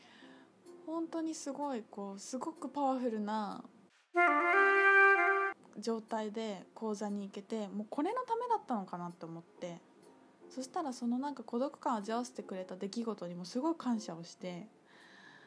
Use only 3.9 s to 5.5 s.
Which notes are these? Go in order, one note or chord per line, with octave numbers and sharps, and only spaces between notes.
F4
D4
F4
G4
F4
G4